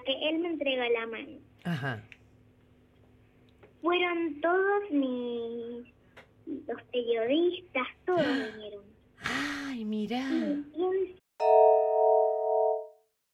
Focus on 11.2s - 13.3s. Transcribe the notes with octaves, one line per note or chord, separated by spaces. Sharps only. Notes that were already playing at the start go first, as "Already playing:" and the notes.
A4 D#5 E5 F#5 A#5